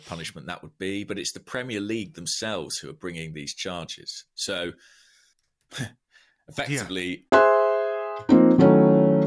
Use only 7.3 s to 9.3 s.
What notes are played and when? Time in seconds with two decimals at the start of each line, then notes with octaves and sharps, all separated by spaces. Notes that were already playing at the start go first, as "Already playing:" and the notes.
7.32 G#4 C5 E5 C6 F#6
8.29 F3 A#3 C4 D#4
8.58 D#3 F#3 A3 C#4 D#4 E4